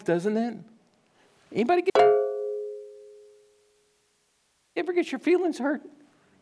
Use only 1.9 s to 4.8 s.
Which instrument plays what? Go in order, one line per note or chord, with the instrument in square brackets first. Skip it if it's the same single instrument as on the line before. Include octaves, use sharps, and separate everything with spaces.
[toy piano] G#4 C5 [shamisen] E5 F5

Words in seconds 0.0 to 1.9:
doesn't it? Anybody